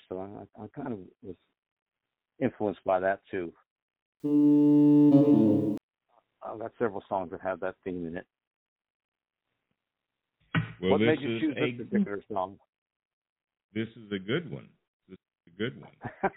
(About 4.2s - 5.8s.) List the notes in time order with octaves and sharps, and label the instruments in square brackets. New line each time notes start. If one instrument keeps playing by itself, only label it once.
[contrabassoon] D3
C#3
D3
A2
G#2